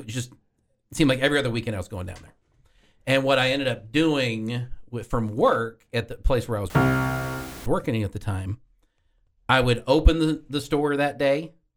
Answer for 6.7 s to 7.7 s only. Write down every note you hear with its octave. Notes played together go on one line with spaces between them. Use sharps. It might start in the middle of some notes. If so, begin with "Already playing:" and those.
C2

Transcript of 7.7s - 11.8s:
working at the time, I would open the, the store that day